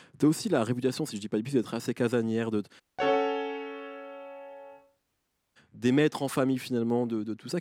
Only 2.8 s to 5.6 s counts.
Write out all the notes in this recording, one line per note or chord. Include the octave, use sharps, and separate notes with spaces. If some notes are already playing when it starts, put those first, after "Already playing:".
C#4 A4 C#5 F#5